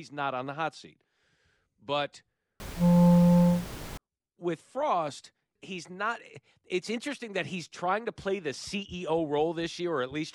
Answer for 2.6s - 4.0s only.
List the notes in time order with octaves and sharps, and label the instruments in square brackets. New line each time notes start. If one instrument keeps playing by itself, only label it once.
[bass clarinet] F3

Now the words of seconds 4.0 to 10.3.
with Frost, he's not. It's interesting that he's trying to play the CEO role this year, or at least